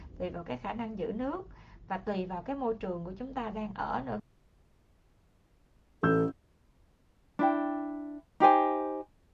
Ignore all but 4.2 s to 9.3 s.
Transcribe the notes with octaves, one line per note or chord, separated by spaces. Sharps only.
A1 A4 E6 G6
D4 E4 G5
D#4 G4 C5 G#5